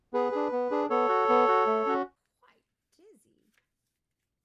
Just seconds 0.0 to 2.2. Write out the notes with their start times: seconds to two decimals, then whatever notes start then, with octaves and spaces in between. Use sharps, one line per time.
0.13 B3 G#4 B4
0.32 D4 G#4
0.52 B3
0.71 D4 G#4
0.90 B3 A4 C#5
1.09 F#4
1.29 B3
1.48 F#4
1.67 A3
1.86 C#4 F#4